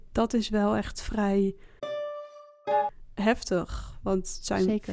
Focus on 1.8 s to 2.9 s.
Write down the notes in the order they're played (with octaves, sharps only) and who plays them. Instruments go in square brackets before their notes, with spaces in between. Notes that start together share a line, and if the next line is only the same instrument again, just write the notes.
[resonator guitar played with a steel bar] D5
[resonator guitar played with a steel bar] G#3 G#4 [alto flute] D5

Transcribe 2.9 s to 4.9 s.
heftig. Want zijn Zeker.